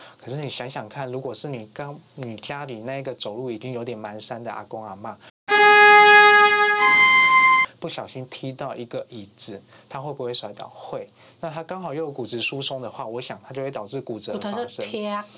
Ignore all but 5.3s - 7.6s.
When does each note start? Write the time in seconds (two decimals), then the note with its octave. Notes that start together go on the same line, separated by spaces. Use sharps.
5.50 G#4
6.80 C6